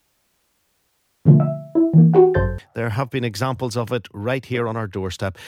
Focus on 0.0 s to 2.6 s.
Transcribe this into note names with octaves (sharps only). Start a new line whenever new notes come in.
B2 D3 F3 A3 A#3
E5
E4
E3 A#3
F#4 G4 F#5
G#1 F#2 A4 C5 G6 A6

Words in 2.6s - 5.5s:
there have been examples of it right here on our doorstep.